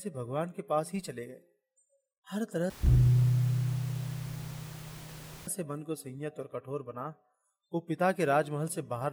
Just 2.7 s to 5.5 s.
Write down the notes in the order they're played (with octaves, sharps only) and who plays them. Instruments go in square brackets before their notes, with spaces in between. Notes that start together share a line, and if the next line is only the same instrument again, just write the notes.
[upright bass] B2 D#3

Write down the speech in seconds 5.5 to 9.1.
से मन को संयत और कठोर बना, वो पिता के राजमहल से बाहर